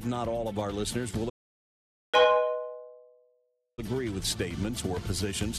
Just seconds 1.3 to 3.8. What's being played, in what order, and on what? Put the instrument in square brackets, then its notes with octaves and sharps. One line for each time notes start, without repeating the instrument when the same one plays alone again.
[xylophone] B4 D#5 G#5 C6